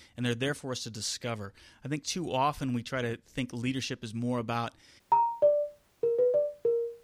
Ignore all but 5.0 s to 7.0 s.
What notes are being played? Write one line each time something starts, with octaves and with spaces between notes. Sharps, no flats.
A#5
D5
A#4
B4
D5
A#4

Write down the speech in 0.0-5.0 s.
and they're there for us to discover. I think too often we try to think leadership is more about